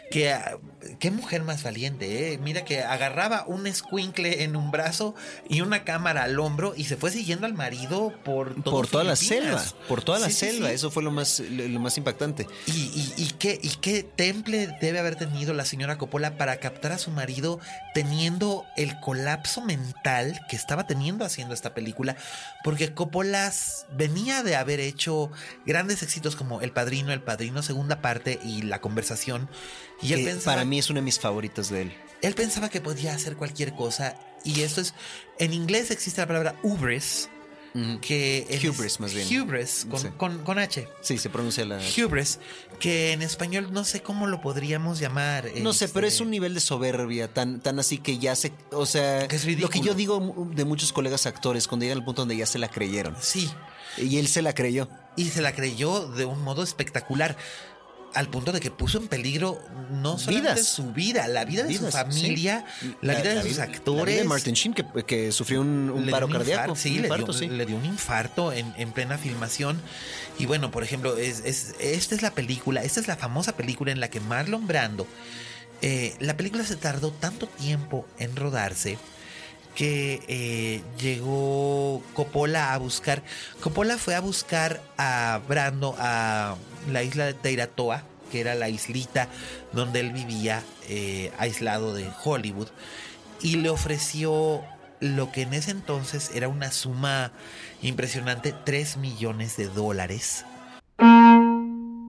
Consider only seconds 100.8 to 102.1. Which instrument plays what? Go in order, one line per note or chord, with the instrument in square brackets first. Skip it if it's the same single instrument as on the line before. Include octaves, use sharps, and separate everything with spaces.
[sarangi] A#3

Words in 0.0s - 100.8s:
Que, ah, qué mujer más valiente, eh. Mira que agarraba un escuincle en un brazo y una cámara al hombro y se fue siguiendo al marido por todo Por toda la selva, por toda la sí, selva, sí. eso fue lo más, lo, lo más impactante. Y, y- y qué, ¿Y qué temple debe haber tenido la señora Coppola para captar a su marido teniendo el colapso mental que estaba teniendo haciendo esta película? Porque Coppola venía de haber hecho grandes éxitos como El Padrino, El Padrino Segunda Parte y La Conversación. Y él pensaba, para mí es una de mis favoritas de él. él pensaba que podía hacer cualquier cosa. Y esto es, en inglés existe la palabra hubris, que es Hubris, más bien. Hubris, con, Sí. con- con H. Sí, se pronuncia la... Hubris, que en español no sé cómo lo podríamos llamar. No sé, pero es este, un nivel de soberbia tan, tan así que ya se... O sea, Que es lo que yo digo de muchos colegas actores, cuando llegan al punto donde ya se la creyeron. Sí, Y él se la creyó. y se la creyó de un modo espectacular. Al punto de que puso en peligro no solamente Vidas. su vida, la vida de Vidas, su familia, sí. la, vida de sus vida- actores. La vida de Martin Sheen, que, que sufrió un, paro un cardíaco. infarto, sí, un le, dio, sí. le dio un infarto en, en plena filmación. Y bueno, por ejemplo, es, es- esta es la película, esta es la famosa película en la que Marlon Brando, eh, la película se tardó tanto tiempo en rodarse que eh, llegó Coppola a buscar. Coppola fue a buscar a Brando a la isla de Teiratoa, que era la islita donde él vivía, eh, aislado de Hollywood, y le ofreció lo que en ese entonces era una suma impresionante, 3 millones de dólares.